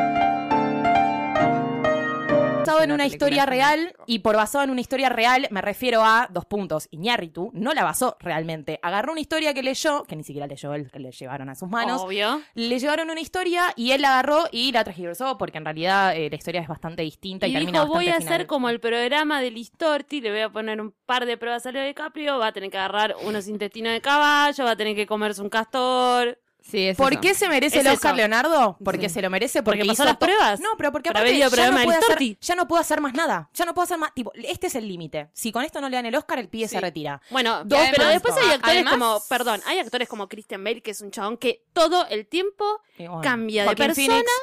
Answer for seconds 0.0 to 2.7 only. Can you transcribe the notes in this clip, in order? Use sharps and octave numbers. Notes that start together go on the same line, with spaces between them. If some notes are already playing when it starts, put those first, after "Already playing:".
Already playing: D3 A3 C4 F5 G5
F5
G5
D3 A3 C4 A5
F5
G5
D#5
C3 D#3 A#3 F5
D#5
C3 D#3 A#3 D5